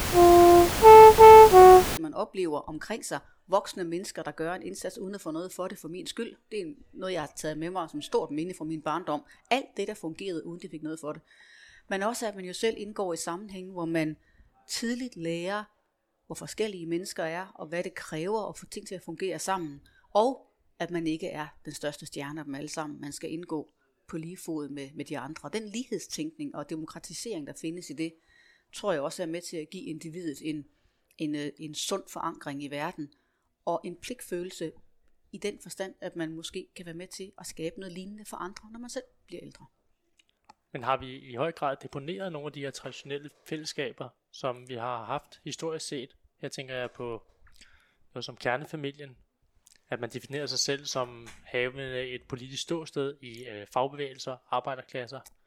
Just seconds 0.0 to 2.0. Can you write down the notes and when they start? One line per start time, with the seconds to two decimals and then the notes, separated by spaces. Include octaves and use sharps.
0.15 F4
0.84 A4
1.20 A4
1.53 F#4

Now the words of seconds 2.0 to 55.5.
man oplever omkring sig voksne mennesker, der gør en indsats uden at få noget for det for min skyld. Det er noget, jeg har taget med mig som stort minde fra min barndom. Alt det, der fungerede, uden de fik noget for det. Men også, at man jo selv indgår i sammenhæng, hvor man tidligt lærer, hvor forskellige mennesker er, og hvad det kræver at få ting til at fungere sammen. Og at man ikke er den største stjerne af dem alle sammen. Man skal indgå på lige fod med, med de andre. Den lighedstænkning og demokratisering, der findes i det, tror jeg også er med til at give individet en, en, øh, en sund forankring i verden, og en pligtfølelse i den forstand, at man måske kan være med til at skabe noget lignende for andre, når man selv bliver ældre. Men har vi i høj grad deponeret nogle af de her traditionelle fællesskaber, som vi har haft historisk set? Her tænker jeg på noget som kernefamilien, at man definerer sig selv som havende et politisk ståsted i øh, fagbevægelser, arbejderklasser,